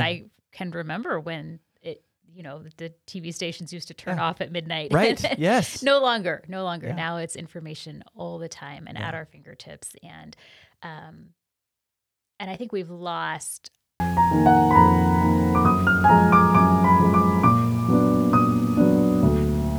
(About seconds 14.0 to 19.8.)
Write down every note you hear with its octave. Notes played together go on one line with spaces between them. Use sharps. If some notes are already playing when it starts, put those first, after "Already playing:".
Already playing: F2 G#5
A#5
D#3 A#3
F#5
B5
F2 A#5
D#3 A#3
D6
F#2 D#6
F6
G#5
F3 G#3 A#5
D6
F#2 D6
B5
F3 G#3
D6
A#2 D6
F#3 B3 D4
A#2 D#6
F#3 B3 D4
D2